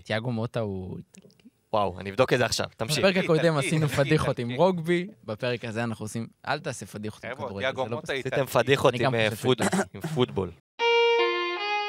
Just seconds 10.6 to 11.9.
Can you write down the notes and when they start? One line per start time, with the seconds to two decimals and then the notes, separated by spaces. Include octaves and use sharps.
10.80 A#4
11.19 F4
11.58 G#4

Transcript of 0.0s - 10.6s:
תיאגו מוטה הוא... וואו, אני אבדוק את זה עכשיו, תמשיך. בפרק הקודם עשינו פדיחות עם. רוגבי, בפרק הזה אנחנו עושים... אל תעשה פדיחות עם כדורגל, תיאגו זה לא עשיתם. פדיחות אני עם פוטבול.